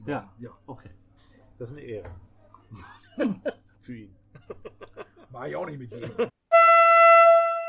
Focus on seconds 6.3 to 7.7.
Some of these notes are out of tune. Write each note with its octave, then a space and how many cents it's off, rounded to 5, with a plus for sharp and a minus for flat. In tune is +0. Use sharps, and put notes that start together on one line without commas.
E5 +30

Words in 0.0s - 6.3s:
wollen. Ja. ja. Okay. Das ist eine Ehre. Für ihn. War ich auch nicht mit jedem.